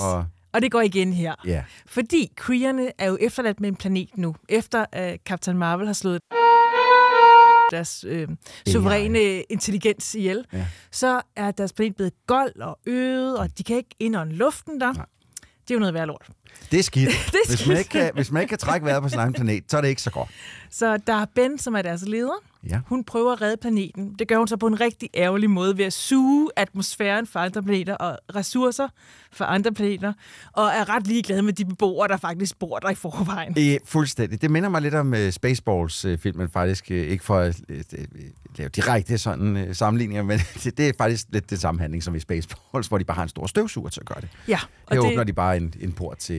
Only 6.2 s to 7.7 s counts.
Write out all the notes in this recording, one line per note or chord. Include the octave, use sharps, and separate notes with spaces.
A#4
B4
A#4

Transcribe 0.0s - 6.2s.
Og, Og det går igen her. ja. Fordi Kreerne er jo efterladt med en planet nu, efter at Captain Marvel har slået